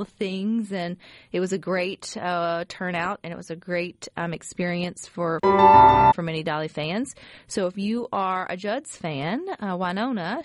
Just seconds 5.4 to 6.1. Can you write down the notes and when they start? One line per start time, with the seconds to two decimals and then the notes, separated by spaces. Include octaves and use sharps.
5.43 G3 B5
5.59 A5
5.74 C2 B5
5.89 A5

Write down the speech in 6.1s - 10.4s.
for many Dolly fans. So if you are a Judd's fan, uh, Wynonna,